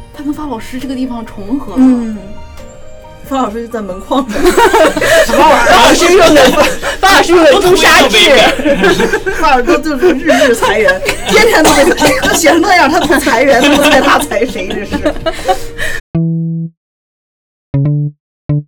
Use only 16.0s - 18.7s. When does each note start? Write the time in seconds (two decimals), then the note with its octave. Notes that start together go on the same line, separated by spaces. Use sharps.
16.15 E3
17.74 C#3
17.85 D3
18.49 D3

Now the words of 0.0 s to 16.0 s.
他跟发老师这个地方重合了。嗯，方老师就在门框上，什么玩意儿方老师用的，方老师用的朱砂痣。方老师就是日日裁员，天天都被裁，都写成那样，他不裁员，他不裁他裁谁？这是。